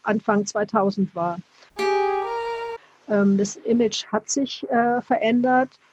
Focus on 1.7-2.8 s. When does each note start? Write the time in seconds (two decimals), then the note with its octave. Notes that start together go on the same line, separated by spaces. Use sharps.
1.79 G4 G#4
2.25 A#4